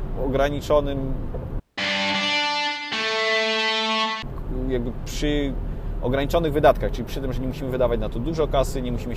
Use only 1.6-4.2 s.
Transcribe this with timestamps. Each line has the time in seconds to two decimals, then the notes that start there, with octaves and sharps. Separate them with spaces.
1.78 G2 D4
2.15 D4
2.93 A3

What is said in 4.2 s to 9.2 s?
jakby przy ograniczonych wydatkach, czyli przy tym, że nie musimy wydawać na to dużo kasy, nie musimy